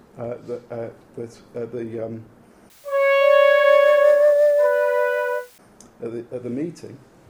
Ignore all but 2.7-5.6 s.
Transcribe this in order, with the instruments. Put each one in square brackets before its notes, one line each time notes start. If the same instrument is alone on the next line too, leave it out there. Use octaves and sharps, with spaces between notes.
[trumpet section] C#5
[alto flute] D5
[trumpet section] B4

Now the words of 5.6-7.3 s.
at, the, at the meeting